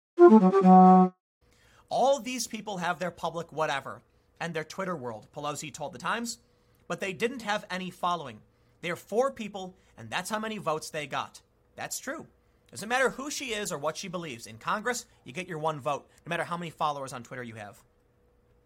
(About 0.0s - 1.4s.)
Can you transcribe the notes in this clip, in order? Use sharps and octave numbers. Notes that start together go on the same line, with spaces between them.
F4
A3
F#3
G4
F#3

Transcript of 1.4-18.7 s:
All these people have their public whatever and their Twitter world, Pelosi told the Times, but they didn't have any following. They're four people, and that's how many votes they got. That's true. Doesn't matter who she is or what she believes. In Congress, you get your one vote, no matter how many followers on Twitter you have.